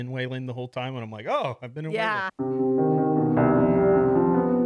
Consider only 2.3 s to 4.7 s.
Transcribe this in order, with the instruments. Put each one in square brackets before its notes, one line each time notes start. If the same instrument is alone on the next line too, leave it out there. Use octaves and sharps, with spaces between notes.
[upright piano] C3
C3
D#3
D#3
B2
C2
F2
G3
C3
F3
B3